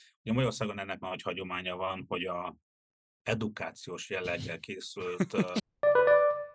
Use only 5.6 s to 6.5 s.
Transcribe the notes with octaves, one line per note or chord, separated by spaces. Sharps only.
D5
B4
D5